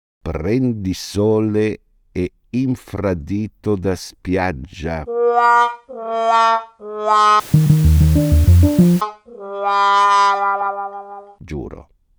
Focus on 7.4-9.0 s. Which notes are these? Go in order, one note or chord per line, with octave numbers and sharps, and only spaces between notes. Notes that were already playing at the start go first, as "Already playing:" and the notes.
D#3
D#3
D#2
D#3
D4
D#2
F2
D4
F3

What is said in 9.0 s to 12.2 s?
Giuro,